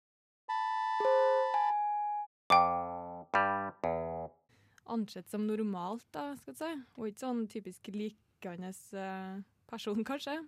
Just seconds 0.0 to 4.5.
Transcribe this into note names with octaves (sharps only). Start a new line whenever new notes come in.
A5 B5
G#4 C5
G#5
F2 G5 D6
G2 G3
E2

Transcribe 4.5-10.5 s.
ansett som normalt, da, skal du si. Hun er ikke sånn typisk likende person, kanskje.